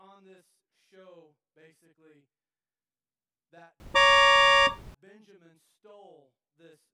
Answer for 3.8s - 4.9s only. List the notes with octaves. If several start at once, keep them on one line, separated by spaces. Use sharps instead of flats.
C#5 A#5 D6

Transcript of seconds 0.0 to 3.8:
on this show, basically, that